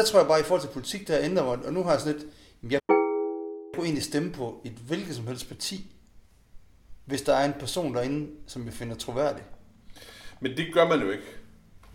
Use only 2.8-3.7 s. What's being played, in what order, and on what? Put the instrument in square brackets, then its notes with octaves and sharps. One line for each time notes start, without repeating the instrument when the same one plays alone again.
[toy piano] E4 G#4 B4 G5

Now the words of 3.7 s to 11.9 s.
kunne egentlig stemme på et hvilket som helst parti, hvis der er en person derinde, som vi finder troværdig. Men det gør man jo ikke.